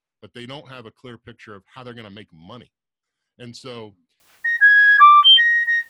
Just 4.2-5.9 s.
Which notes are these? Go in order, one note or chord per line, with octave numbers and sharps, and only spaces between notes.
A#6
G#6
D6
G7
A#6
A#6